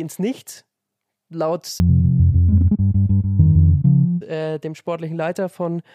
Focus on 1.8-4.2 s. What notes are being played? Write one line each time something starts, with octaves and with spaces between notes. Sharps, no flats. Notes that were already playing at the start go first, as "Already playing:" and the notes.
Already playing: F2 F3
C3
C3
F2
F2
G2 G#3
C4
G2
G#3
G2
G2
G2
G2
F2 D#3
F2
C#3
C#3 F3